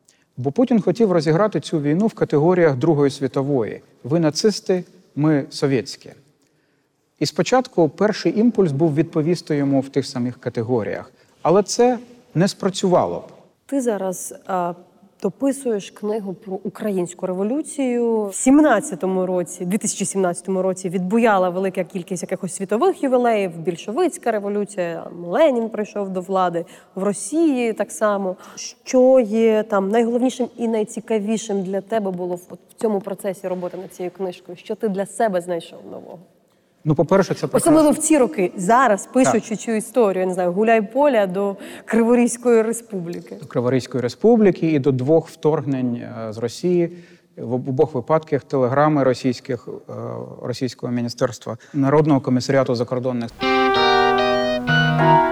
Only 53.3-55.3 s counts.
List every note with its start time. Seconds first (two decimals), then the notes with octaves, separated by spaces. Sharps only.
53.43 C4 G4
53.76 B2 A#4
54.19 D#5
54.69 D#3 F5 F#6
54.99 E4 F#4 F5 G#5 A#5